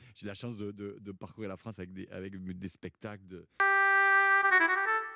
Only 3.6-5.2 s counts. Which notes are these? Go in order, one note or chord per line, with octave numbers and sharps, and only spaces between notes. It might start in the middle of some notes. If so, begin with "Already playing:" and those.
Already playing: G4
G4
F#4
E4
F#4
G4
A4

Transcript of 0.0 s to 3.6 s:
J'ai la chance de, de- de parcourir la France avec des, avec des spectacles, de,